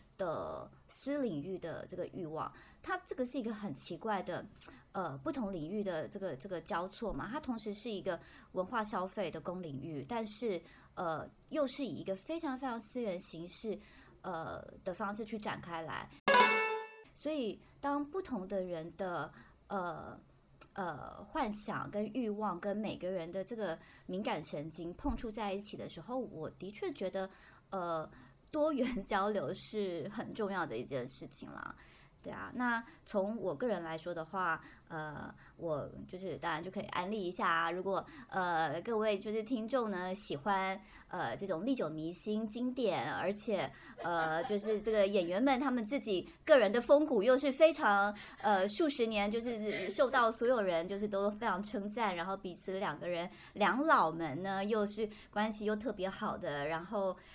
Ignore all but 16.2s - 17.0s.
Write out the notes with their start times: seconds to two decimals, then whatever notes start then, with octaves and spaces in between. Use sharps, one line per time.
16.28 C#5
16.34 B4
16.40 A4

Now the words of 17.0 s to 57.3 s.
所以，当不同的人的呃呃幻想跟欲望跟每个人的这个敏感神经碰触在一起的时候，我的确觉得呃。多元 交流是很重要的一件事情啦。对啊，那从我个人来说的话，呃，我就是当然就可以安利一下啊。如果呃各位就是听众呢喜欢呃这种历久弥新经典，而且呃就是这个演员们他们自己个人的风骨又是非常呃数十年就是受到所有人就是都非常称赞，然后彼此两个人两老们呢又是关系又特别好的，然后。